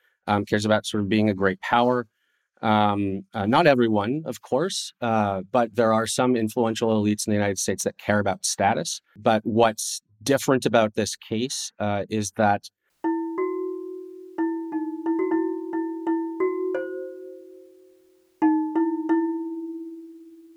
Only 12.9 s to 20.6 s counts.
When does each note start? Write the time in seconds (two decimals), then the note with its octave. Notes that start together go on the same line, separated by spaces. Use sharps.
13.04 E4
13.38 F#4
14.38 E4
14.72 D#4
15.06 E4
15.19 F#4
15.31 E4
15.73 E4
16.07 E4
16.40 F#4
16.75 C5
18.42 D#4
18.76 E4
19.09 E4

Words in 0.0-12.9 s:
um, cares about sort of being a great power. Um, uh, not everyone, of course, uh, but there are some influential elites in the United States that care about status. But what's different about this case uh, is that